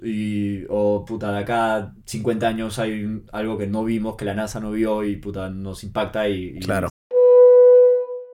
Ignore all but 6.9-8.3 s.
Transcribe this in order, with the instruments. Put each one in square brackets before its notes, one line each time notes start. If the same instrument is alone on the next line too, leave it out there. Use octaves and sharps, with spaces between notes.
[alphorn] B4